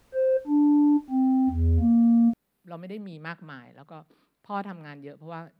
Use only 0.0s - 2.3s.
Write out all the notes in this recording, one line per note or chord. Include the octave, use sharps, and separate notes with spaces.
C5
D4
C4
E2
A#3